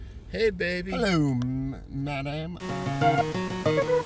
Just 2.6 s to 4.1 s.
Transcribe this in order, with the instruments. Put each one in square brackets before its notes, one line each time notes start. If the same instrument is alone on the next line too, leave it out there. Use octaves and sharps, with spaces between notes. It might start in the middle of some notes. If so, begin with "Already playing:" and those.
Already playing: [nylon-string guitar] F#3
C#3
C#3
[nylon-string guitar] D#3 [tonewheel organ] F5
[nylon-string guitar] D#3
F#3
F#3
[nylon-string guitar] D#3 [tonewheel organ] D#5
[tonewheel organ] C#5
[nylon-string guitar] D#3
[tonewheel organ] B4